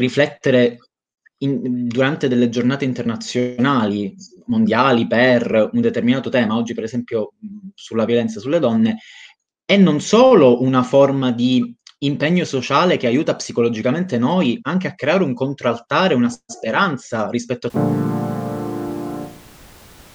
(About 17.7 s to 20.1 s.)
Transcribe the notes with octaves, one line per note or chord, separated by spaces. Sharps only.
A#2 D3 F3 G3 A3